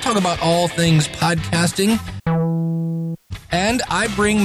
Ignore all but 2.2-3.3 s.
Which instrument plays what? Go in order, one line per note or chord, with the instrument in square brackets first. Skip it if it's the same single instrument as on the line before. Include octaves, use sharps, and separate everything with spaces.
[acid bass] E3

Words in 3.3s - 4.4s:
and I bring